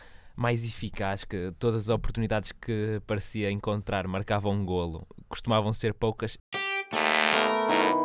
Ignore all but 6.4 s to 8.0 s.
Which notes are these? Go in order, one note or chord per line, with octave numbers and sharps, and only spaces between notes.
G4 G5
D#2 A3
A3 B3 A#4
F#2 D#3 E4 B4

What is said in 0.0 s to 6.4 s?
mais eficaz, que todas as oportunidades que parecia encontrar marcavam um golo, costumavam ser poucas,